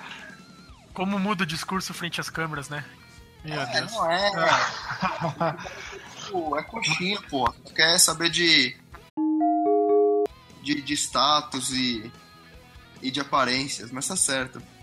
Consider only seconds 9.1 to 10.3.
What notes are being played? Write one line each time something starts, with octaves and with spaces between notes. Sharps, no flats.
D#4
F5
G#4
G#4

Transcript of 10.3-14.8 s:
de, de status e, e de aparências, mas tá certo.